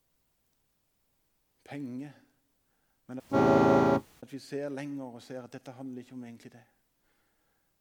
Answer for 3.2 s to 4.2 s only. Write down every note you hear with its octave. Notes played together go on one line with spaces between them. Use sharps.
E2 A2 C3 C#4